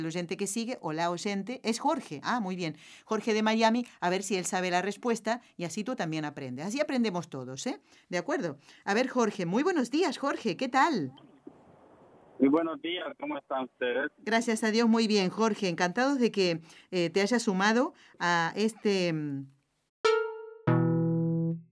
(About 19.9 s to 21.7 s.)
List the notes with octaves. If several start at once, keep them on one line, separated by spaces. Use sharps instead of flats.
A4 A#4 F6
B2 E3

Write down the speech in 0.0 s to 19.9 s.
el oyente que sigue o la oyente es Jorge. Ah, muy bien. Jorge de Miami, a ver si él sabe la respuesta y así tú también aprendes. Así aprendemos todos, ¿eh? ¿De acuerdo? A ver, Jorge, muy buenos días, Jorge, ¿qué tal? Muy buenos días, ¿cómo están ustedes? Gracias a Dios, muy bien, Jorge. Encantados de que eh, te hayas sumado a este, mm,